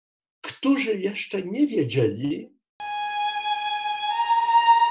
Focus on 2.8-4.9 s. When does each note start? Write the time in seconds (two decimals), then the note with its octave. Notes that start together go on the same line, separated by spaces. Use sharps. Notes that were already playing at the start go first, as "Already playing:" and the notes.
Already playing: G#5
4.11 A#5
4.47 A#5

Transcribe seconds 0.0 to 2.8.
którzy jeszcze nie wiedzieli,